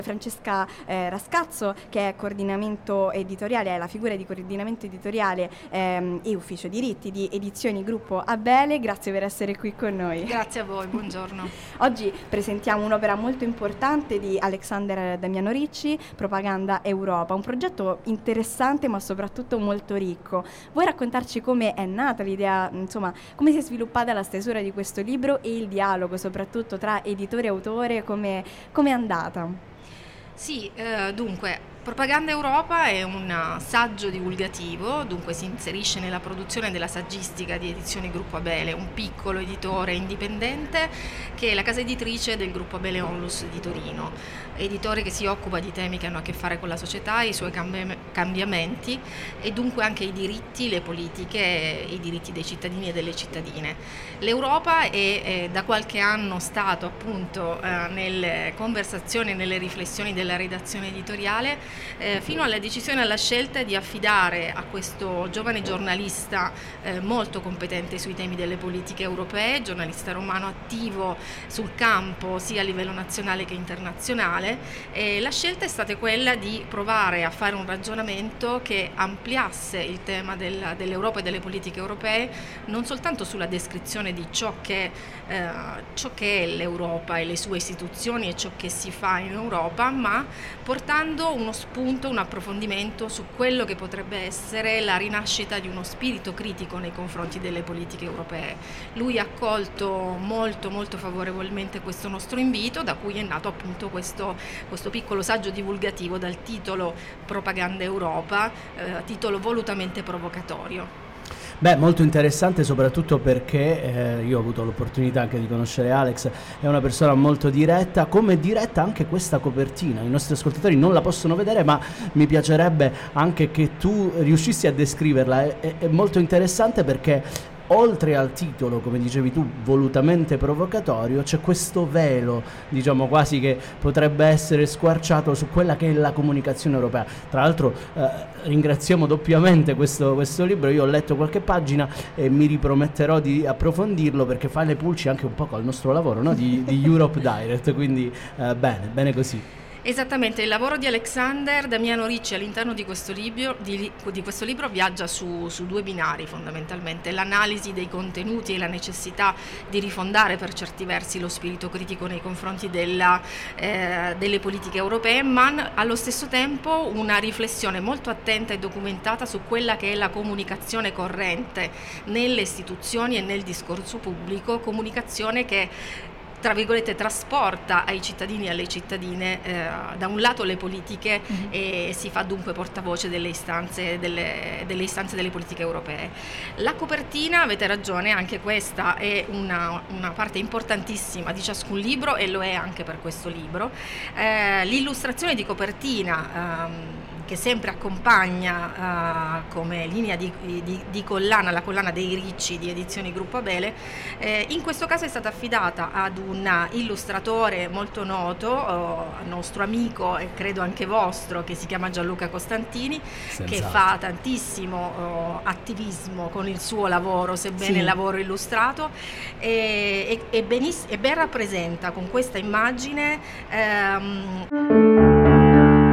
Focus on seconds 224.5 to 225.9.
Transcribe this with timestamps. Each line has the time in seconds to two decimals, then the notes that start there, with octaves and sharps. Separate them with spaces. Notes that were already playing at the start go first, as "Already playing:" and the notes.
Already playing: D4
224.70 A3
224.97 D2
225.25 D2
225.53 D4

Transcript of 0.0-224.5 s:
Francesca eh, Rascazzo che è coordinamento editoriale, è la figura di coordinamento editoriale ehm, e ufficio diritti di edizioni gruppo Abele, grazie per essere qui con noi. Grazie a voi, buongiorno. Oggi presentiamo un'opera molto importante di Alexander Damiano Ricci, Propaganda Europa, un progetto interessante ma soprattutto molto ricco. Vuoi raccontarci come è nata l'idea, insomma, come si è sviluppata la stesura di questo libro e il dialogo soprattutto tra editore e autore, come è andata? Sì, eh, dunque Propaganda Europa è un saggio divulgativo, dunque si inserisce nella produzione della saggistica di Edizioni Gruppo Abele, un piccolo editore indipendente che è la casa editrice del Gruppo Abele Onlus di Torino, editore che si occupa di temi che hanno a che fare con la società, i suoi cambiamenti e dunque anche i diritti, le politiche, i diritti dei cittadini e delle cittadine. L'Europa è, è da qualche anno stato appunto eh, nelle conversazioni, nelle riflessioni della redazione editoriale eh, fino alla decisione alla scelta di affidare a questo giovane giornalista eh, molto competente sui temi delle politiche europee, giornalista romano attivo sul campo sia a livello nazionale che internazionale, eh, la scelta è stata quella di provare a fare un ragionamento che ampliasse il tema della, dell'Europa e delle politiche europee non soltanto sulla descrizione di ciò che, eh, ciò che è l'Europa e le sue istituzioni e ciò che si fa in Europa, ma portando uno spunto, un approfondimento su quello che potrebbe essere la rinascita di uno spirito critico nei confronti delle politiche europee. Lui ha accolto molto molto favorevolmente questo nostro invito, da cui è nato appunto questo, questo piccolo saggio divulgativo dal titolo Propaganda Europa, eh, titolo volutamente provocatorio. Beh, molto interessante soprattutto perché eh, io ho avuto l'opportunità anche di conoscere Alex, è una persona molto diretta, come diretta anche questa copertina. I nostri ascoltatori non la possono vedere, ma mi piacerebbe anche che tu riuscissi a descriverla. È, è, è molto interessante perché oltre al titolo, come dicevi tu, volutamente provocatorio, c'è questo velo, diciamo quasi che potrebbe essere squarciato su quella che è la comunicazione europea. Tra l'altro eh, ringraziamo doppiamente questo, questo, libro, io ho letto qualche pagina e mi riprometterò di approfondirlo perché fa le pulci anche un po' col nostro lavoro no? di, di Europe Direct, quindi eh, bene, bene così. Esattamente, il lavoro di Alexander Damiano Ricci all'interno di questo libro, di, di questo libro viaggia su, su, due binari fondamentalmente, l'analisi dei contenuti e la necessità di rifondare per certi versi lo spirito critico nei confronti della, eh, delle politiche europee, ma allo stesso tempo una riflessione molto attenta e documentata su quella che è la comunicazione corrente nelle istituzioni e nel discorso pubblico, comunicazione che tra virgolette trasporta ai cittadini e alle cittadine eh, da un lato le politiche mm-hmm. e si fa dunque portavoce delle istanze delle, delle istanze delle, politiche europee. La copertina, avete ragione, anche questa è una, una, parte importantissima di ciascun libro e lo è anche per questo libro. Eh, l'illustrazione di copertina ehm, che sempre accompagna uh, come linea di, di, di, collana la collana dei ricci di edizioni Gruppo Abele, eh, in questo caso è stata affidata ad un illustratore molto noto, uh, nostro amico e credo anche vostro, che si chiama Gianluca Costantini, Senz'altro. che fa tantissimo uh, attivismo con il suo lavoro, sebbene sì. lavoro illustrato, e, e, e, beniss- e, ben rappresenta con questa immagine um,